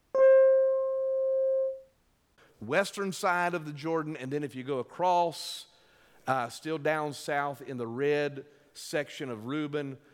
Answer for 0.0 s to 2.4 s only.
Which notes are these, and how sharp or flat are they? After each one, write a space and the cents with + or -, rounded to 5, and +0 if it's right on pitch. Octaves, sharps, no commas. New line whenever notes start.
C5 +25